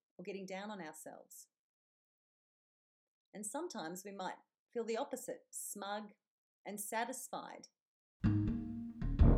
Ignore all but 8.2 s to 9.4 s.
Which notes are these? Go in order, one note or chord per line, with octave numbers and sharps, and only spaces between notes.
G#2 D#4
A#3
D#1
D1 C2